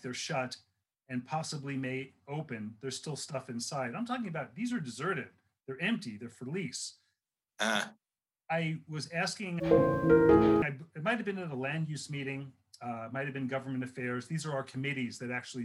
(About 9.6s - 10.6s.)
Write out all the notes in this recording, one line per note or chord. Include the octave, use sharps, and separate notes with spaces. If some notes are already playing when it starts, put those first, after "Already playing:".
Already playing: E3 C#5
C5
C#3
E3
A#4
A2 G#4